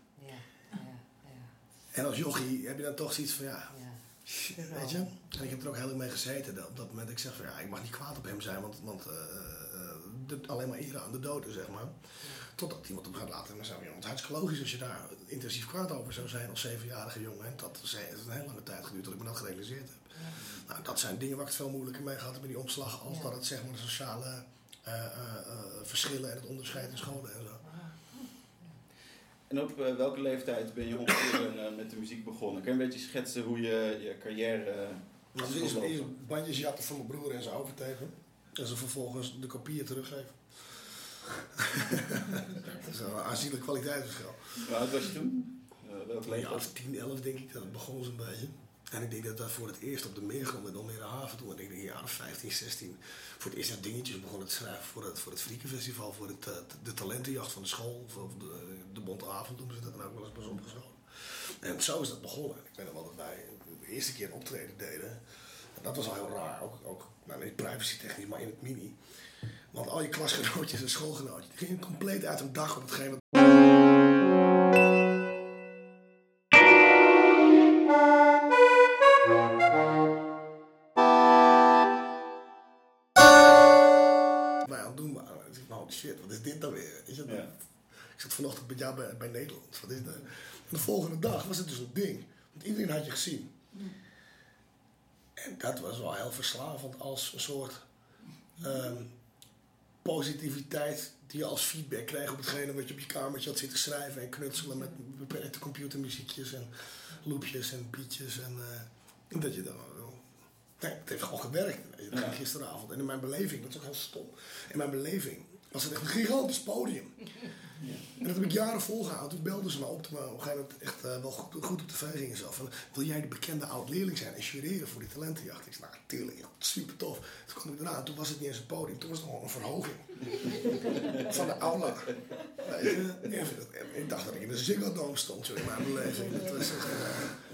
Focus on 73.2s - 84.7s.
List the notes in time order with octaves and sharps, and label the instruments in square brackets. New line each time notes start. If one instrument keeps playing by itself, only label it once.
[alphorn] C#3 [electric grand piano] C4 C#4 G5
[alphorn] F#3
[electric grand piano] B4 E7
[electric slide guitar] D4 A#4 B4 [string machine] D#4 F4 F#4
[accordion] D4
B4
C#5
A#2
F5
D#3
[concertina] B3 E4 G4 A5
[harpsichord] D4 C#5 F#5